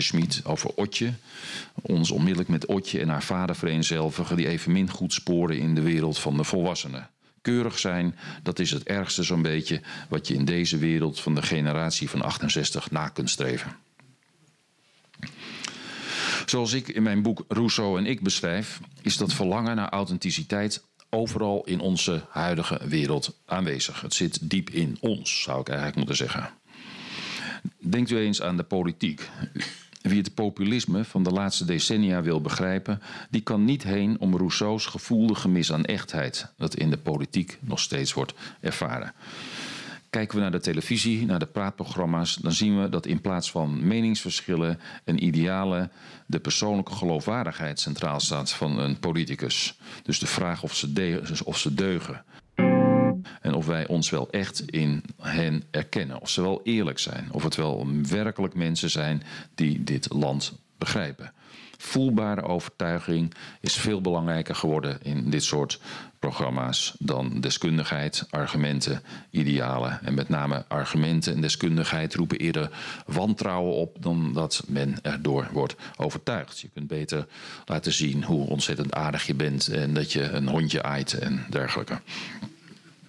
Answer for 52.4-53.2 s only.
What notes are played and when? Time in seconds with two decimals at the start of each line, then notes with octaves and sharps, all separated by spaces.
52.59 A#2 D3 F#3 C4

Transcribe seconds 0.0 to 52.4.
Schmid over Otje, ons onmiddellijk met Otje en haar vader vereenzelvigen, die evenmin goed sporen in de wereld van de volwassenen. Keurig zijn, dat is het ergste zo'n beetje wat je in deze wereld van de generatie van 68 na kunt streven. Zoals ik in mijn boek Rousseau en ik beschrijf, is dat verlangen naar authenticiteit overal in onze huidige wereld aanwezig. Het zit diep in ons, zou ik eigenlijk moeten zeggen. Denkt u eens aan de politiek. Wie het populisme van de laatste decennia wil begrijpen, die kan niet heen om Rousseau's gevoelde gemis aan echtheid, dat in de politiek nog steeds wordt ervaren. Kijken we naar de televisie, naar de praatprogramma's, dan zien we dat in plaats van meningsverschillen en idealen de persoonlijke geloofwaardigheid centraal staat van een politicus. Dus de vraag of ze, of ze deugen